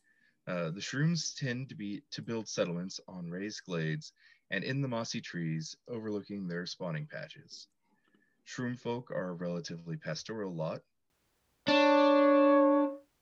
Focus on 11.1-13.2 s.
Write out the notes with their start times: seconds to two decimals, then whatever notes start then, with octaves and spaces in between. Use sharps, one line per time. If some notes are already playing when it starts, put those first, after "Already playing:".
11.68 D4 C#5